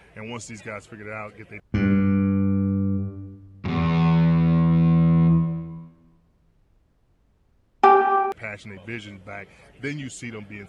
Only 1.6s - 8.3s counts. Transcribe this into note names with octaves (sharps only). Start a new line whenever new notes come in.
G2
E2 G2
G4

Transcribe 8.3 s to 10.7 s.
passion, their vision back, then you see them being